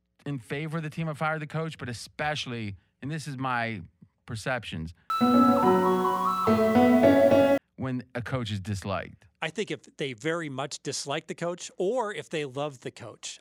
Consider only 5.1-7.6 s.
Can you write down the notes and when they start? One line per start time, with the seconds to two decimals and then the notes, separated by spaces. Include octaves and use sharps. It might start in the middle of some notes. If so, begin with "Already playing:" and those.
Already playing: E6
5.21 B3
5.34 C#4
5.48 B3
5.57 A5
5.63 F#3 B5
5.84 C#6
6.05 B5
6.17 C#6
6.26 E6
6.46 A3 E5
6.75 B3
7.03 C#4
7.24 C#5
7.31 C#4 E5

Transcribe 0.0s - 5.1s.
in favor of the team that fired the coach, but especially, and this is my perceptions,